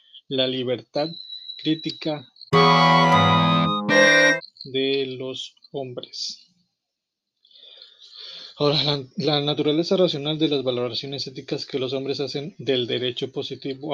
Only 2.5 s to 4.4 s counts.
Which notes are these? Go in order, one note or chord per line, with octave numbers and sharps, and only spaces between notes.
E2 F#3 G#4 F5 B5 C#6
G#2 D#6
E3 D4 C5 A#6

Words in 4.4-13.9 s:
de los hombres. Ahora, la, naturaleza racional de las valoraciones éticas que los hombres hacen del derecho positivo